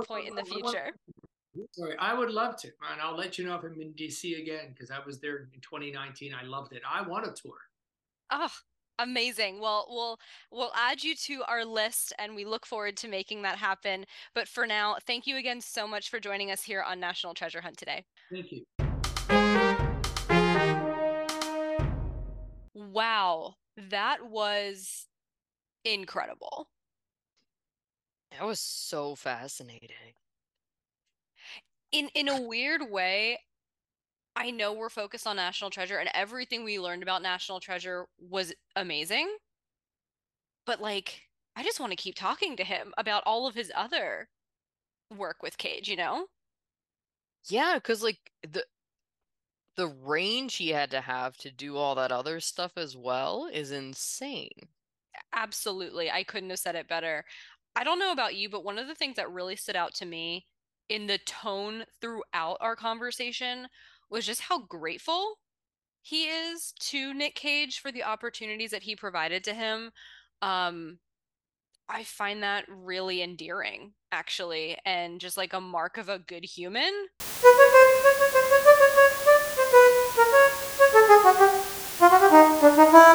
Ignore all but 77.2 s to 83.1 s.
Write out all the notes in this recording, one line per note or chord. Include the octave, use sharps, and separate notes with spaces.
B4
C#5
C5
C#5
C#5
C5
C#5
D5
C#5
C#5
D5
C5
B4
A#4
C#5
C#5
A4
G#4
F#4
G4
F4
F#4
G4
D#4
D4
D#4
E4